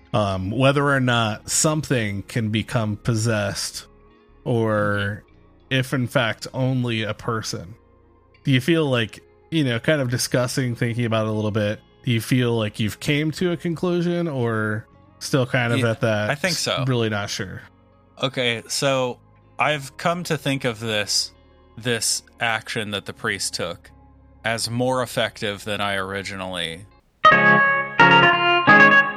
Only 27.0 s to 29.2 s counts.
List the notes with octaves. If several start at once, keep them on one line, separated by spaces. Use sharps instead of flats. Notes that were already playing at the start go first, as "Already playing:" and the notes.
D#5
C#3 F3 G#3 C#4 C#5
C#3 F3 C#4 A#4
A#4
F4
F4
D#3 G#3 C#4 G#4
C#5
C#5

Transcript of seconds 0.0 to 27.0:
um, whether or not something can become possessed, or if in fact only a person. Do you feel like you know, kind of discussing, thinking about it a little bit? Do you feel like you've came to a conclusion, or still kind of Yeah, at that? I think so. Really not sure. Okay, so I've come to think of this this action that the priest took as more effective than I originally